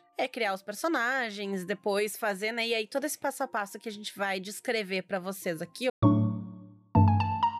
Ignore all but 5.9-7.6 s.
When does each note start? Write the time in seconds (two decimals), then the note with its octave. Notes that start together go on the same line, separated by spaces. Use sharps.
6.02 A2 F#3 A3 D4 C#6
6.95 G2 E3 A3 A5
7.08 G#5
7.20 A5
7.43 A#5